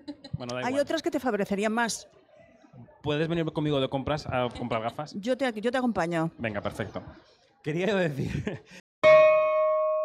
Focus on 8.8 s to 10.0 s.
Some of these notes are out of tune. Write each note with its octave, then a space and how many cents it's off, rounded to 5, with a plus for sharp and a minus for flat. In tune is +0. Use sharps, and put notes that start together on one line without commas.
D#5 +0 C#6 -15